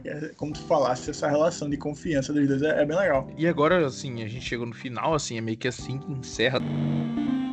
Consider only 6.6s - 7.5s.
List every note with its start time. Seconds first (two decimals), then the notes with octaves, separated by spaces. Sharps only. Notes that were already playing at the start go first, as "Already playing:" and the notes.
Already playing: G2 D3 A#3
7.17 D4
7.28 C4